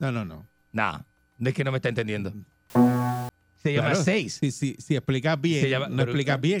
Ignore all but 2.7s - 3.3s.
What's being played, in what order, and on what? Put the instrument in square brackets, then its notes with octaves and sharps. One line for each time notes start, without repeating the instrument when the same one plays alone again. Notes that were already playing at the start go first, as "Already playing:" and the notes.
[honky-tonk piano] B2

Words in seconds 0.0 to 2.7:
No, no, no. No, no es que no me está entendiendo.